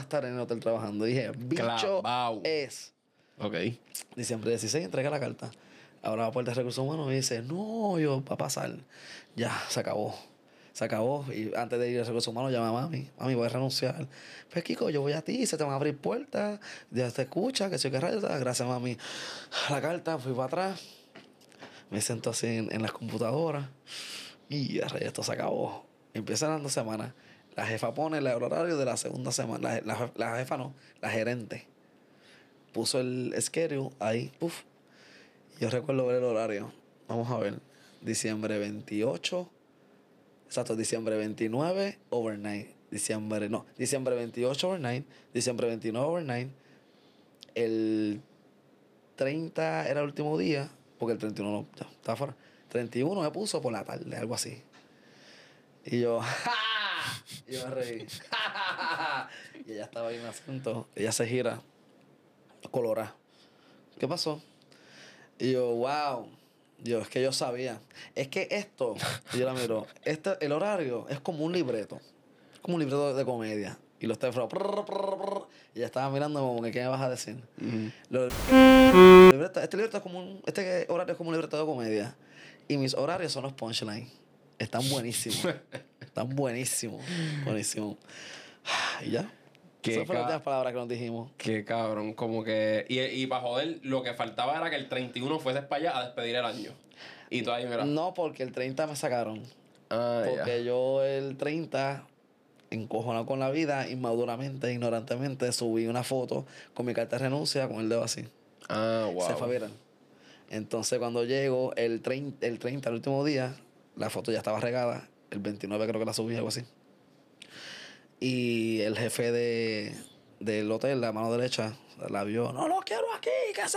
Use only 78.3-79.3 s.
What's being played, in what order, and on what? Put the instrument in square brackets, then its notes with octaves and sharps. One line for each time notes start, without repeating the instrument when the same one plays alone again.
[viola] C4
F#3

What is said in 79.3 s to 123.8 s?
libretos, este libreto es como un, este horario es como un libreto de comedia. Y mis horarios son los punchlines. Están buenísimos. Están buenísimos. Buenísimos. Y ya. Qué Esas fueron las palabras que nos dijimos. Qué cabrón, como que. Y, y para joder, lo que faltaba era que el 31 fuese para allá a despedir el año. Y tú ahí, mira. No, porque el 30 me sacaron. Ah. Porque yo el 30, encojonado con la vida, inmaduramente, ignorantemente, subí una foto con mi carta de renuncia con el dedo así. Ah, wow. Se fue viral. Entonces cuando llego el 30, el 30, el último día, la foto ya estaba regada. El 29 creo que la subí, algo así. Y el jefe de, del hotel, la mano derecha, la vio. No lo quiero aquí, que se